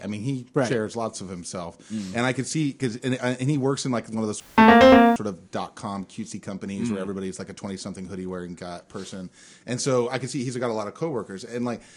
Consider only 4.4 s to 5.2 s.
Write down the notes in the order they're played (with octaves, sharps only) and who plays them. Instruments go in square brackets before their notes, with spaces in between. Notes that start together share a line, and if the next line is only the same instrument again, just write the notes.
[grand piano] A3
A#3
C4
A#3